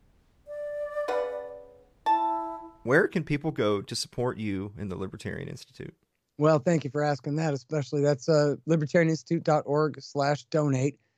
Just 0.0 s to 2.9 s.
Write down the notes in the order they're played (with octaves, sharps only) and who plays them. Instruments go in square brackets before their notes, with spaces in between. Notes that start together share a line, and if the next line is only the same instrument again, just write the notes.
[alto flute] D5
[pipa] C#3 B4 F#5
[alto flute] E4 [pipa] A5